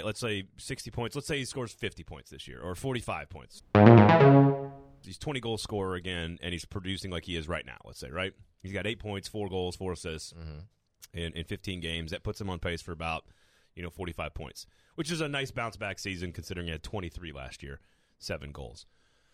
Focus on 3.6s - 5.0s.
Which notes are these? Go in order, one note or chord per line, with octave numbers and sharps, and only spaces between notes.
G#2
A#2
G#2
E3
C#3